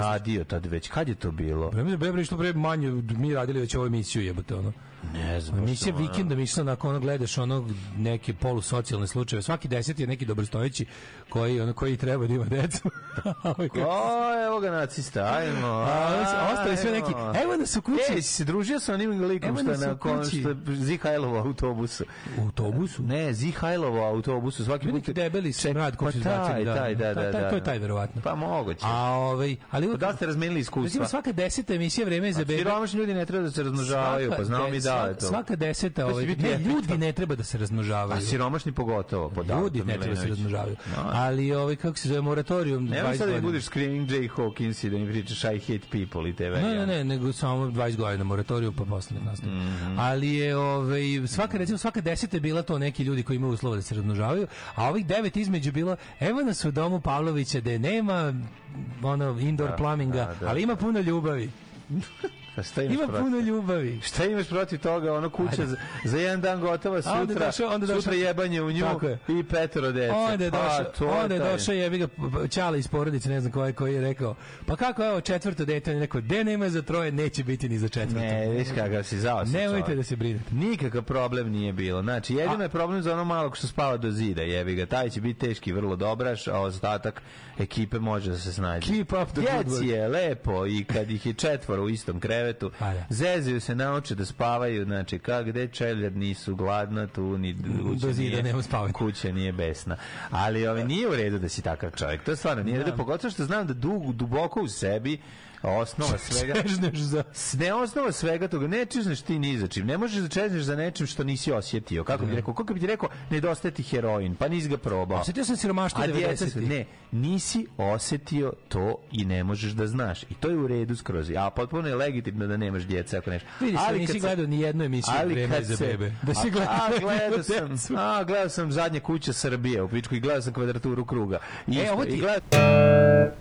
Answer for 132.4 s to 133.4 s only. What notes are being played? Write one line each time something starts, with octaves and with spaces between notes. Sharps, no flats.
G#2 D3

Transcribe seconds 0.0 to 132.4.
radio tad već, kad je to bilo? Vreme za bebe je što pre manje, mi radili već ovu emisiju jebote ono. Ne znam. Emisija ono- vikenda mi išla nakon ono gledaš onog neke polusocijalne slučajeve. Svaki deset je neki dobrostojeći koji ono koji treba da ima decu. Ovaj kako- O, evo ga nacista, ajmo. A, su- ostali sve neki, evo nas u kući. Ej, se družio sa onim likom što je na kon, što Zihajlovo autobusu? U autobusu? Ne, Zihajlovo autobusu, svaki put... debeli smrad koji pa su taj, izbacili, da. taj, da, da, taj- da. to je taj verovatno. Pa moguće. A ovaj, ali Pa da ste razmenili iskustva? svaka deseta emisija vreme je za bebe. Siromašni ljudi ne treba da se razmnožavaju, pa znamo mi da je to. Svaka deseta, ovaj, ne, ljudi ne treba da se razmnožavaju. A siromašni pogotovo, po Ljudi ne treba da se razmnožavaju. No, Ali ovaj kako se zove moratorijum Nemoj 20 sad da budeš screaming Jay Hawkins i da mi pričaš I hate people i te Ne, ne, ne, nego samo 20 godina moratoriju pa posle nastavi. Mhm. Ali je ovaj svaka recimo svaka deseta je bila to neki ljudi koji imaju uslova da se razmnožavaju, a ovih devet između bilo evo nas u domu Pavlovića da nema ono indoor Da, plumbinga, da, da. ali ima puno ljubavi. Pa šta imaš Ima protiv? puno ljubavi. Šta imaš protiv toga? Ono kuća za, za jedan dan gotova A onda sutra, došao- onda je sutra došao- jebanje u nju i petoro dece. Onda je Pa, došao, to je onda je došao jebi ga Ćala iz porodice, ne znam koji koji je rekao. Pa kako evo četvrto dete, on je rekao, de nema za troje, neće biti ni za četvrto. Ne, viš kakav si zao Nemojte da se brinete. Nikakav problem nije bilo. Znači, jedino je problem za ono malog što spava do zida, jebi ga. Taj će biti teški, vrlo dobraš, a ostatak ekipe može da se snađe. Keep up the good work. je lepo i kad ih je četvoro u istom krevetu, Pa da. zezaju se, nauče da spavaju, znači, kak gde čeljer nisu gladna, tu ni kuća nije- nema spavanja. Kuća nije besna. Ali ovaj, nije u redu da si takav čovjek. To stvarno nije u redu, pogotovo što znam da dug, duboko u sebi osnova svega Čežneš za... Ne osnova svega toga, ne čezneš ti ni za čim. Ne možeš da čezneš za nečim što nisi osjetio. Kako bi rekao? Kako bi ti rekao, nedostaje ti heroin, pa nisi ga probao. Osjetio sam siromaštvo A djeca 90-ih. su- ne, nisi osjetio to i ne možeš da znaš. I to je u redu skroz. A potpuno je legitimno da nemaš djece ako nešto. Vidi se, nisi gledao ni jednu emisiju Vreme za bebe. Da si gledao a, gledao sam, a, gledao sam zadnje kuće Srbije u pičku i gledao sam kvadraturu kruga. I, E, ovo ti- I gledao